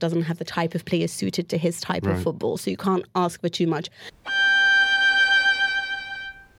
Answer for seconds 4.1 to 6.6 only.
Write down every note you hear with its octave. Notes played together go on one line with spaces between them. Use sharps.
G5 G6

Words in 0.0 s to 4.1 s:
doesn't have the type of player suited to his type of football. So you can't ask for too much.